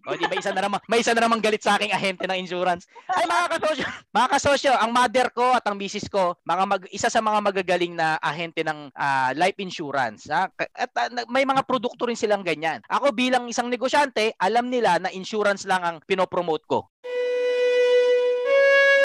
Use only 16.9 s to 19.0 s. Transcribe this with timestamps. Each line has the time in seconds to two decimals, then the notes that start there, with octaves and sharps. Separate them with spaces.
17.06 B4
18.47 C#5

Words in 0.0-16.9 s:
O di ba isa na naman, may isa na naman galit sa aking ahente ng insurance. Ay mga kasosyo, mga kasosyo, ang mother ko at ang misis ko, mga mag, isa sa mga magagaling na ahente ng ah, life insurance. Ha? At na- may mga produkto rin silang ganyan. Ako bilang isang negosyante, alam nila na insurance lang ang pinopromote ko.